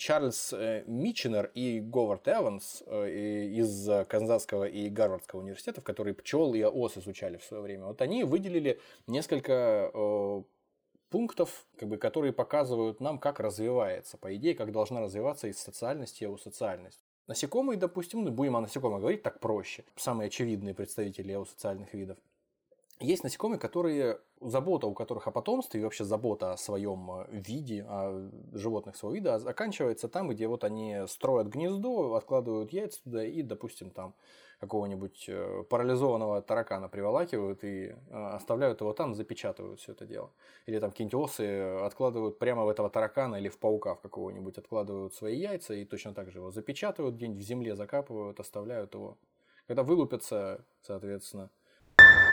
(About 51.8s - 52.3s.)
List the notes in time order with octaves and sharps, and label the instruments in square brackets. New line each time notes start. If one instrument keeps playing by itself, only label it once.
[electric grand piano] A6